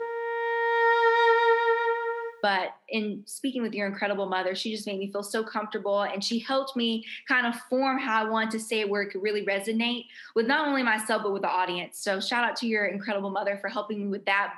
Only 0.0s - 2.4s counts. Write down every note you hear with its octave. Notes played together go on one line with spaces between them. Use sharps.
A#4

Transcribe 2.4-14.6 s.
But in speaking with your incredible mother, she just made me feel so comfortable. And she helped me kind of form how I wanted to say it where it could really resonate with not only myself, but with the audience. So shout out to your incredible mother for helping me with that.